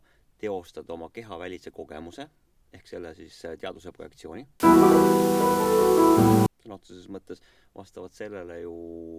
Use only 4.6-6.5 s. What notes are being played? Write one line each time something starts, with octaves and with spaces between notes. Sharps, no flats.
E3 G3 B3 E4
F#4
G4
B4
B4
A4
F#4
E4
A2 G3 B3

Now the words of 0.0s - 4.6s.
teostad oma kehavälise kogemuse ehk selle siis teaduse projektsiooni